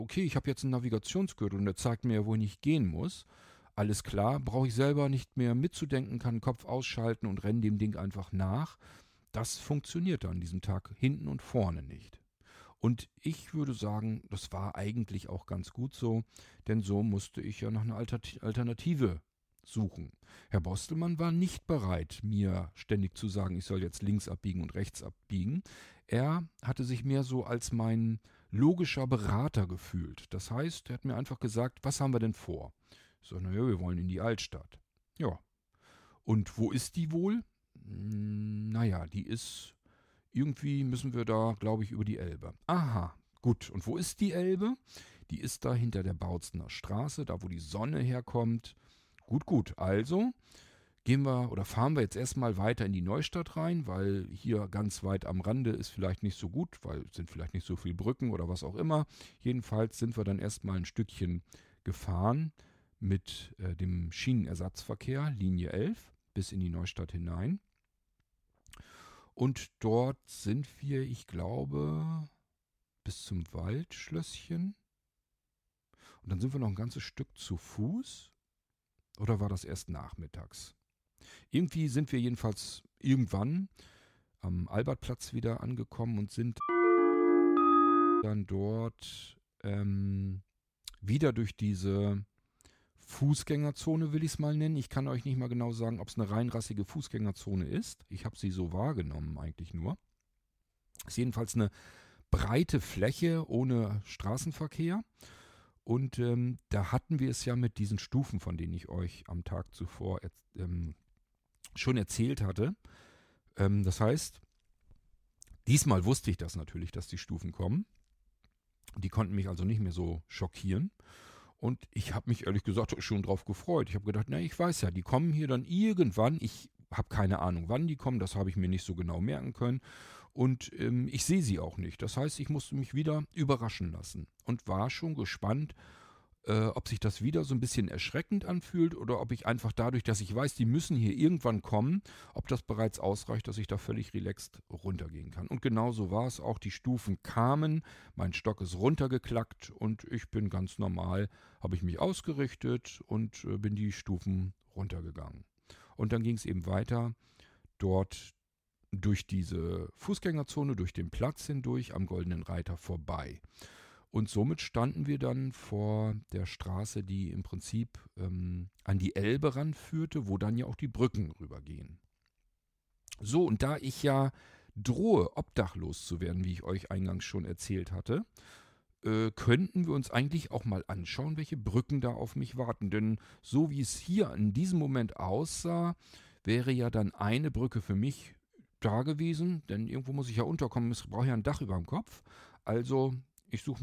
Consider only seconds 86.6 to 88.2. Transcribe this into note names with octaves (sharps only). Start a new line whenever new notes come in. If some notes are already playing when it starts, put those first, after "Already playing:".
Already playing: D6
F4
A4
D4
F4
D4
F4
D4 D#6
D4
F4
F4